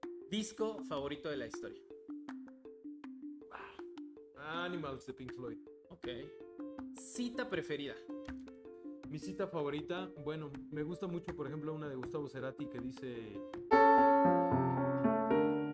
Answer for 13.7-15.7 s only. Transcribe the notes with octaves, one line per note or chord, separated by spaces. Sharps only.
C#4 A4
C#4
F3
C3
C#4
A3
D3 A#4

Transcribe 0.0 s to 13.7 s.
Disco favorito de la historia. Animals de Pink Floyd. Ok. Cita preferida. Mi cita favorita, bueno, me gusta mucho, por ejemplo, una de Gustavo Cerati que dice,